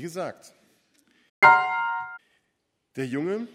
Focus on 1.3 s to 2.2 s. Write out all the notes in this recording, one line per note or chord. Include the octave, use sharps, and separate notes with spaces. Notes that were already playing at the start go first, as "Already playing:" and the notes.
F#5 A#5 C6 F6 C7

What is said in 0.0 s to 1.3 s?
gesagt,